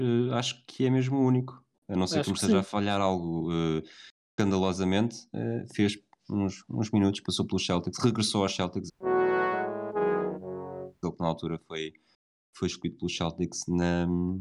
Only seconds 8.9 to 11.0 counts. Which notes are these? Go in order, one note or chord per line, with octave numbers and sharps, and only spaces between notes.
E2 B2 F#3 A3 F#4
A2 G#3
E2 D#3 F#3 G#3 G#4
F#2 C#3 F#3